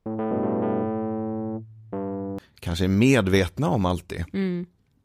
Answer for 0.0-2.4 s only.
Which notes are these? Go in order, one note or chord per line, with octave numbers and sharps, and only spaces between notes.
A2
A2
G2 B2
G2
A2
G2